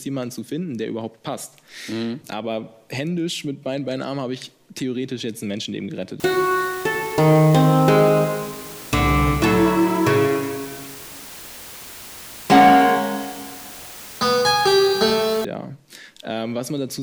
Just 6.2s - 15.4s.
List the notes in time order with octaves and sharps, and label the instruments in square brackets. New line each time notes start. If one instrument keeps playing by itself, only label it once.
[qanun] F#4
A4
D#3
C4
G#3
[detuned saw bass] C2 [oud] D3
[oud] F#3 A4 [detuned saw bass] E4
[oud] C#3
[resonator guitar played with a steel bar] G#3 A#3 C#4 F#5
[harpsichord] B3
G#5
G4
A3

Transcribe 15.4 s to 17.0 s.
ja. Ähm, was man dazu